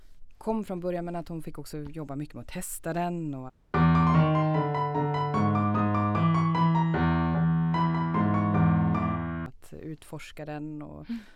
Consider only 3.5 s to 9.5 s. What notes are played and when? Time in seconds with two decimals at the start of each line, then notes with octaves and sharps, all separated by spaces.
3.74 E2 D6
3.95 D6
4.07 C6
4.14 D#3 C#6
4.35 C6
4.54 D3 B5
4.74 B5
4.95 D3 A#5
5.14 B5
5.34 G#2 C#6
5.55 D6
5.74 G#2 D#6
5.94 D6
6.15 E3 D6
6.34 C#6
6.55 E3 B5
6.75 A#5
6.94 E2
7.35 E2
7.74 E3 B5
7.94 B5
8.14 G#2 C6
8.34 C#6
8.54 E2 D6
8.94 E3 D6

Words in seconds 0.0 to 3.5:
kom från början men att hon fick också jobba mycket med att testa den och